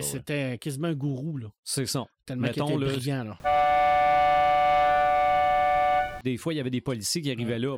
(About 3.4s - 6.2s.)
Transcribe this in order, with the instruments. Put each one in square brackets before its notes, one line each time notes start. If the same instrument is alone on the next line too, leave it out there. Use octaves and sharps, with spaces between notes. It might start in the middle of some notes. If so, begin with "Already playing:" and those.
[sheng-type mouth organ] D5 F#5